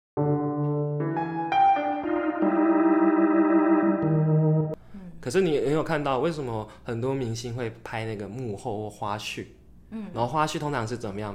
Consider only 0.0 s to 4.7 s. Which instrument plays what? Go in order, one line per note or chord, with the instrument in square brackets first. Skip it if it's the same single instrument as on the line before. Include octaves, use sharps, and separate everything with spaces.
[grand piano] D3
[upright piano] E3
G#5
G5
D4
[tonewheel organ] D#4 F4
G3 D#4 E4
D#3